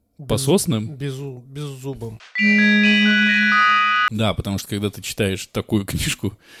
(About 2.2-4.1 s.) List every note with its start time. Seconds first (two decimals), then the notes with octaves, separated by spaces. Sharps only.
2.35 G#3 B6 D7 F7
2.58 G#6
2.82 B6 D#7 F#7
3.06 F#6
3.29 A#6 D#7
3.52 D#6